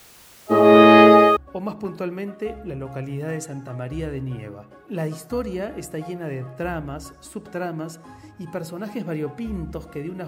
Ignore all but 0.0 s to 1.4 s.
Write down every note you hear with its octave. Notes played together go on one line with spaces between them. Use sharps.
A2 G#4 D#5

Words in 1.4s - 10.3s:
o más puntualmente la localidad de Santa María de Nieva. La historia está llena de tramas, subtramas y personajes variopintos que de una